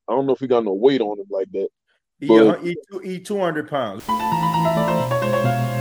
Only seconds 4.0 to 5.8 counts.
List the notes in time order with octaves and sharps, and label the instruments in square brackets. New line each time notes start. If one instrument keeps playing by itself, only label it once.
[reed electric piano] A3 [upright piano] B5
[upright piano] A5
[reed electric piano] E3 [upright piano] A#5
[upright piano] B5
[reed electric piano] E3 [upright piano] A#5
[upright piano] E5
[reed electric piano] A3 [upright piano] D5
[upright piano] C5
[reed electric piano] B2
[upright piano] C#5
[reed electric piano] G#3 [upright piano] C5
[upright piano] C#5
[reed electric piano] B2 [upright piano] F5